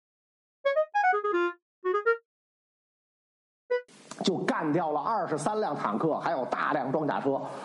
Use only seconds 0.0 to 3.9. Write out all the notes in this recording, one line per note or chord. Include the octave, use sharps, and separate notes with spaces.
C#5
D#5
G#5
F#5
G#4
G#4
F4
F#4
G#4
A#4
B4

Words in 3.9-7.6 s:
就干掉了二十三辆坦克，还有大量装甲车。